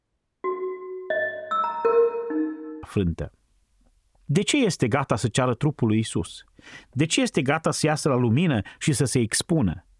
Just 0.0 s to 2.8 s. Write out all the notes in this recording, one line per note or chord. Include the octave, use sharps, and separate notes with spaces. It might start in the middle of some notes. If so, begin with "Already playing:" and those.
F#4
D#5
E6
A#5
A#4
D#4